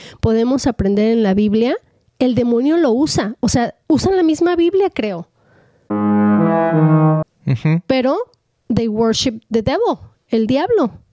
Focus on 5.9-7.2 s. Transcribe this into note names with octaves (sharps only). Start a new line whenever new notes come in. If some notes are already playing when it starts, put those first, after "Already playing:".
Already playing: G#2
E3
D#3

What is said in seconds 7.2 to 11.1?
pero they worship the devil, el diablo,